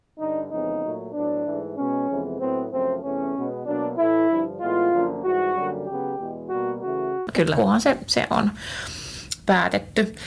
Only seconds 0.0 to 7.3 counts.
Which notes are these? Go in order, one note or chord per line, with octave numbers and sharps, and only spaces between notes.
G2 D3 G3 D#4
F2 C#3 E3 G#3 B3 D#4
A#2 F#3 A3
A2 F#3 B3 D4
G#2 E3 A3
B2 G#3 B3 C#4
F2 C3 E3 G#3 B3
A2 F#3 B3 C4
F#2 C#3 F3 A3 C4
E2 C3 E3 A3 C#4
B2 G#3 B3
B2 F#3 A#3 D4
A2 E3 A3 E4
G2 D3 F3
A2 E3 G#3 B3 F4
F#2 D3 F3 A#3
G#2 E3 G3 F#4
F#2 D3 G3 A#3
C#3 F#3 B3 G4
E2 B2 G#3
B2 G3 A#3 F#4
C#3 E3 A3 F#4